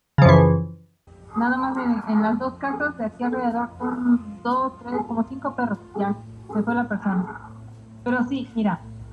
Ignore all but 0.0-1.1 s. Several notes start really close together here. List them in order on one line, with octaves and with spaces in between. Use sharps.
C#3 F3 F#2 E3